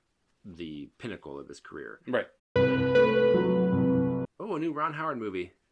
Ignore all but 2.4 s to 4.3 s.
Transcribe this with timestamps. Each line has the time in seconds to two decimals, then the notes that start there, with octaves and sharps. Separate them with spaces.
2.56 C2 B4
2.95 A3 B4
3.34 F#3
3.72 C2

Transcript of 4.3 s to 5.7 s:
Oh, a new Ron Howard movie.